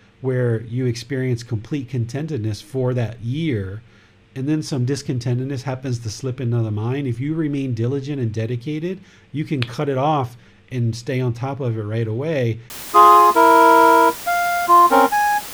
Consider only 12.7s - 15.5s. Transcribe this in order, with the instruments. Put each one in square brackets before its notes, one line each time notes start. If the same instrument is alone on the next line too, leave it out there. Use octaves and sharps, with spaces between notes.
[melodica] F4 G#4 D#6
E4 A#4
F5
F4
C4 C#4 A#4
G#5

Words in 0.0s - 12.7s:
where you experience complete contentedness for that year, and then some discontentedness happens to slip into the mind, if you remain diligent and dedicated, you can cut it off and stay on top of it right away.